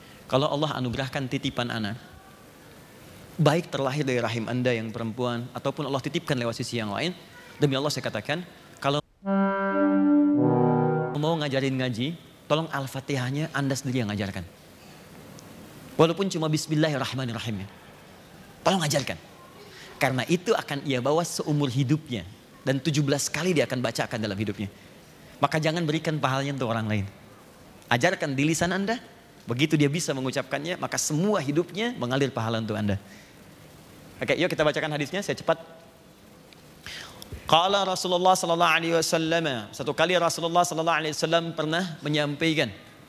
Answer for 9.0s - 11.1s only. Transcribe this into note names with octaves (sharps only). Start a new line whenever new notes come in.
G3
D4
B2 D#3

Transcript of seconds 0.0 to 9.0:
Kalau Allah anugerahkan titipan anak, baik terlahir dari rahim anda yang perempuan, ataupun Allah titipkan lewat sisi yang lain, demi Allah saya katakan, kalau